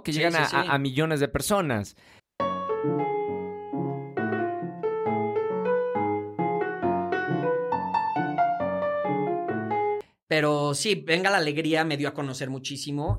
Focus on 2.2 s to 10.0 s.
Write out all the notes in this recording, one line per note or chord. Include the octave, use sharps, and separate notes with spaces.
F#2 C#5
A4
D3 F3
G#4
F#2
C#3
F3
A2 F#4
F#4
F4
F3
A4
A2 G#4
A4
F#3
B4
G#2 G#4
F3 G#4
F#4
F#2 F4
F#4
D3 F3
B4
F#2 A5
A5
D3 F3 F#5
F5
F#2 D5
D5
D3 F#3 G#4
F4
A2 F#4
G#4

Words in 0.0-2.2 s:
Que llegan sí, sí, a, a, millones de personas.